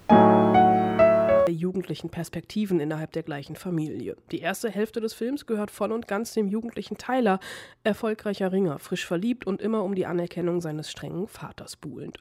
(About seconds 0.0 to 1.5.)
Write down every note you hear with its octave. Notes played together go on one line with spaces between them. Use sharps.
A2 F#3 A3 D#4 G#5
F#5
E5
C#5